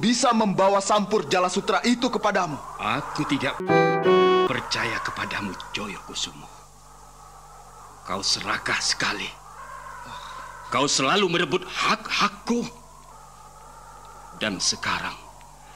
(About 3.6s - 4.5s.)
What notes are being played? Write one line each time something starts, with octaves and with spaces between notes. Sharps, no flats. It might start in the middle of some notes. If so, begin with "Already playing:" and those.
Already playing: F#3
E3 G4
F#3 F#4